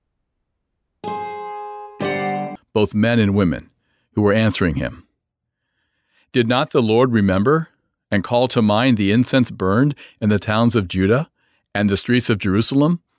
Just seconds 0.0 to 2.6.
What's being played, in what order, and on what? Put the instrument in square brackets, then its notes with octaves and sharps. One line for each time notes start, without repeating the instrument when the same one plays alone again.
[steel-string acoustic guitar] G#4 C5
[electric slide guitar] D3 G3 D5 [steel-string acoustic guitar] G4 C5 F#5